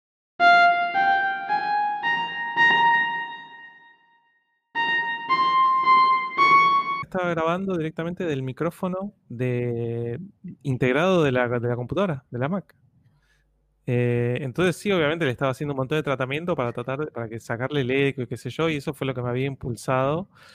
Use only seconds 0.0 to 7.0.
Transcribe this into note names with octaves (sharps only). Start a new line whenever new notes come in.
F5
G5
G#5
A#5
A#5
A#5
C6
C6
C#6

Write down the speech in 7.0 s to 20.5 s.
estaba grabando directamente del micrófono de, integrado de la, de la computadora, de la Mac. Eh, entonces sí, obviamente le estaba haciendo un montón de tratamiento para tratar de, para que sacarle el eco y qué sé yo, y eso fue lo que me había impulsado